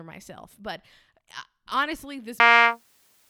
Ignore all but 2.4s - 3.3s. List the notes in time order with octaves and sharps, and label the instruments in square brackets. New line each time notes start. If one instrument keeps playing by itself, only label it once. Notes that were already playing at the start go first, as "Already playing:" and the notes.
Already playing: [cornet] A#3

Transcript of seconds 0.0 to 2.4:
myself, but uh, honestly, this